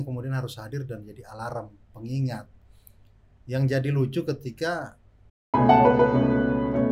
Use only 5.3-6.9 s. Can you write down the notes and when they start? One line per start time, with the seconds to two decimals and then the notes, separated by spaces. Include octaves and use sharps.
5.54 C#2 B2 A3 C#4 G#5 B5
5.69 F#5 A5
5.79 C#5
5.85 B4
5.99 B4
6.14 C#2 B2 A3 C#4
6.74 B2 A3 C#4 C#5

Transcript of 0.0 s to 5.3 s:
yang kemudian harus hadir dan jadi alarm pengingat yang jadi lucu ketika